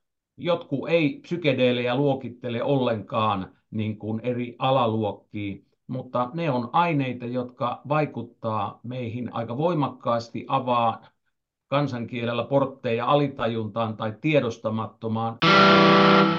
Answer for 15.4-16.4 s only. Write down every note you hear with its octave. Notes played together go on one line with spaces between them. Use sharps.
E3 G3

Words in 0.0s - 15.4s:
jotkut ei psykedeelejä luokittele ollenkaan niin kuin eri alaluokkiin, mutta ne on aineita, jotka vaikuttaa meihin aika voimakkaasti, avaa kansankielellä portteja alitajuntaan tai tiedostamattomaan.